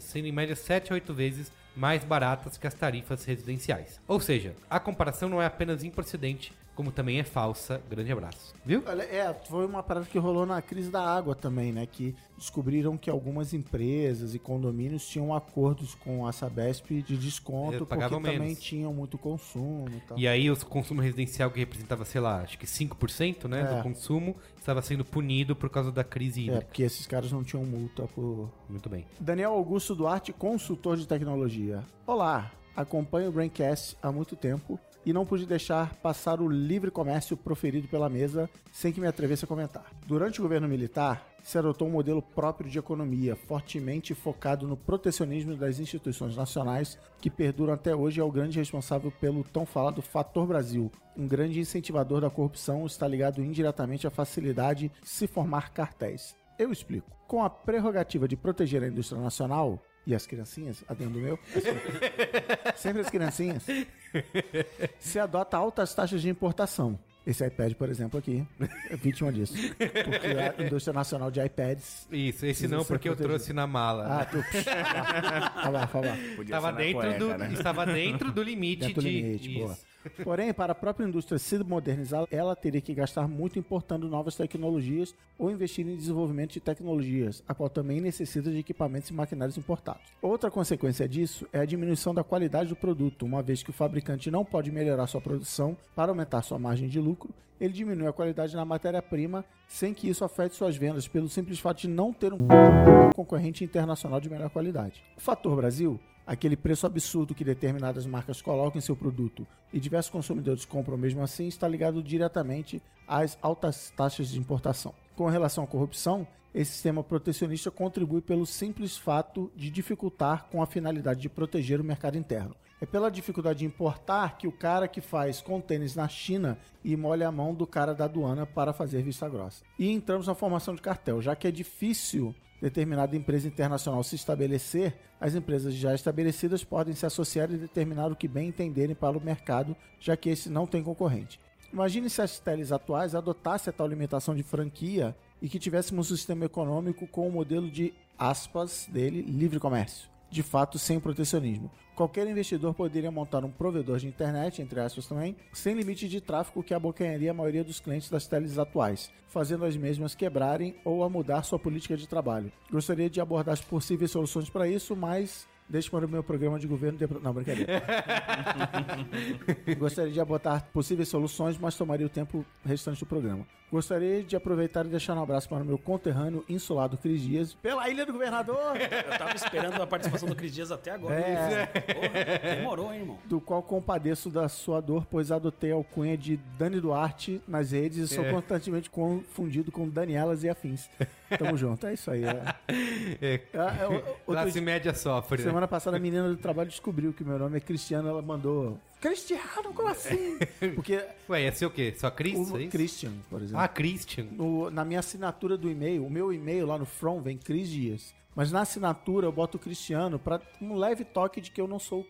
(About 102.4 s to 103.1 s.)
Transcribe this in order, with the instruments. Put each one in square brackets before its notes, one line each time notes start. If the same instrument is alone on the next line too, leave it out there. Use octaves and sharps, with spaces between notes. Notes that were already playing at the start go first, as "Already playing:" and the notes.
Already playing: [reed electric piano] B2
[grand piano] F#3 B3 E4
E2
D3 G#3 B3 F#4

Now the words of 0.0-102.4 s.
sendo em média 7 a 8 vezes mais baratas que as tarifas residenciais. Ou seja, a comparação não é apenas improcedente, como também é falsa. Grande abraço. Viu? Olha, é, foi uma parada que rolou na crise da água também, né? Que descobriram que algumas empresas e condomínios tinham acordos com a Sabesp de desconto, É, porque pagavam também menos. tinham muito consumo e tal. E aí o consumo residencial que representava, sei lá, acho que 5% né, É. do consumo, estava sendo punido por causa da crise É, hídrica. porque esses caras não tinham multa por. Muito bem. Daniel Augusto Duarte, consultor de tecnologia. Olá, acompanho o Braincast há muito tempo e não pude deixar passar o livre comércio proferido pela mesa sem que me atrevesse a comentar. Durante o governo militar, se adotou um modelo próprio de economia, fortemente focado no protecionismo das instituições nacionais, que perduram até hoje é o grande responsável pelo tão falado Fator Brasil. Um grande incentivador da corrupção está ligado indiretamente à facilidade de se formar cartéis. Eu explico. Com a prerrogativa de proteger a indústria nacional e as criancinhas, adendo meu, sempre as criancinhas, se adota altas taxas de importação. Esse iPad, por exemplo, aqui, é vítima disso. Porque a indústria nacional de iPads. Isso, esse não, porque eu protegido. trouxe na mala. Ah, tu. Fala, fala. Podia Estava dentro, cueca, do, né? estava dentro do limite Dentro do de. limite, boa. Porém, para a própria indústria se modernizar, ela teria que gastar muito importando novas tecnologias ou investir em desenvolvimento de tecnologias, a qual também necessita de equipamentos e maquinários importados. Outra consequência disso é a diminuição da qualidade do produto, uma vez que o fabricante não pode melhorar sua produção para aumentar sua margem de lucro, ele diminui a qualidade na matéria-prima sem que isso afete suas vendas, pelo simples fato de não ter um